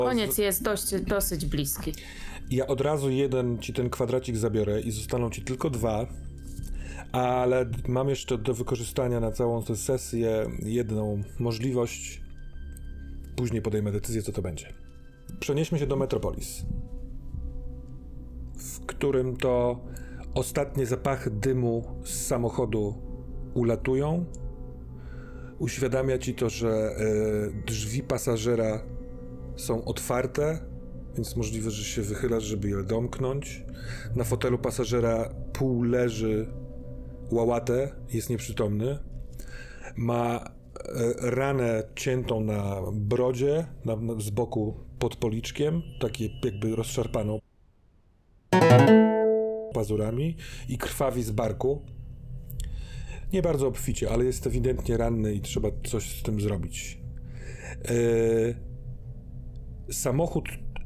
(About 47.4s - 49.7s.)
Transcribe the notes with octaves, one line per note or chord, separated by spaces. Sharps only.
F#3
E3
B2
C#3
A3